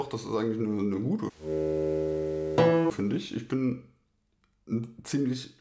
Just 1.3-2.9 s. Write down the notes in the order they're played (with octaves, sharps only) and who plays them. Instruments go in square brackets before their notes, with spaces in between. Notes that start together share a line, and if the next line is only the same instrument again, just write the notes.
[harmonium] D#2
[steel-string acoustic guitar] E3